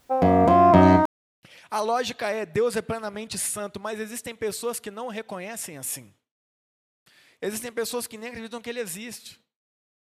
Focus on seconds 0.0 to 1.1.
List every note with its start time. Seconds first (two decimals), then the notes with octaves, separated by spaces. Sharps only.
0.10 C4
0.22 F#2 A#3
0.48 F#2 F4
0.74 F#2 D#4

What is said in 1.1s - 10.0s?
A lógica é: Deus é plenamente santo, mas existem pessoas que não reconhecem assim. Existem pessoas que nem acreditam que Ele existe.